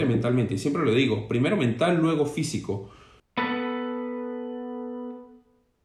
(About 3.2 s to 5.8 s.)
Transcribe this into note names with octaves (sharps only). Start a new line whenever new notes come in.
B3 A4 B4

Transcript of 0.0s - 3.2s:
mentalmente, y siempre lo digo, primero mental, luego físico,